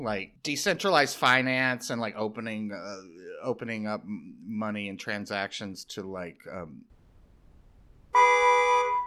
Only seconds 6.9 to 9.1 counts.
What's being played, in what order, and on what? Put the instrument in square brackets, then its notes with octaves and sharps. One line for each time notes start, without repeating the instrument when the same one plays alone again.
[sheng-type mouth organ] G#4 B4 D6 [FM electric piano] B5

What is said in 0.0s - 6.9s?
Like decentralized finance and like opening uh, opening up money and transactions to like um,